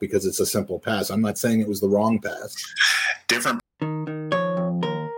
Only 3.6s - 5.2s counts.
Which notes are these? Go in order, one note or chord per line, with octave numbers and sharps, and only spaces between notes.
D#3
D#3
F3 C#5
F2
D#2 A#4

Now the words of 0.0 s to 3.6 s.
because it's a simple pass. I'm not saying it was the wrong pass. different